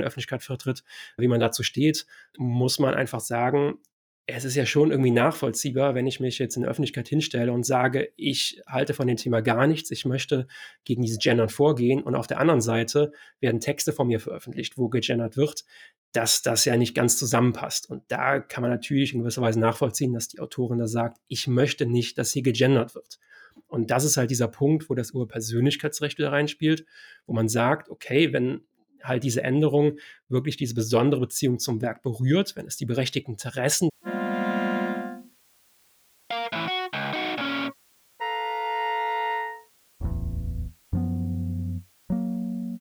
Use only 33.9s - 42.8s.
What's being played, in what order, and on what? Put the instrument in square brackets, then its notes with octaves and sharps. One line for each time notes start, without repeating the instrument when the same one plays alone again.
[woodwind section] F3 G3 G#3 A#3 B3 F4
[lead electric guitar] A#4 F5
A2 E3
F#4
C#2
D#4 F#4
A#2 C#4
[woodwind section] A4 B4 F5 A#5
[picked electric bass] D1 A1 E2
F#2 F3 B3
F#3 A#3